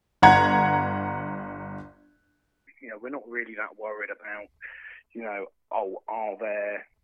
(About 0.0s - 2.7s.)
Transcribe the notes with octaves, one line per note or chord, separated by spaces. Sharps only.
G1 F#5 A#5 G#6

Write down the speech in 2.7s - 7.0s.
You know, we're not really that worried about, you know, oh, are there